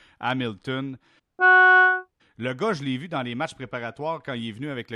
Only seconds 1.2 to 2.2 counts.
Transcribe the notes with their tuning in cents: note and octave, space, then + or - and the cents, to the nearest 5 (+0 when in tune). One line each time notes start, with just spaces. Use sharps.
F#4 -5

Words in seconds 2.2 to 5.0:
Le gars, je l'ai vu dans les matchs préparatoires quand il est venu avec le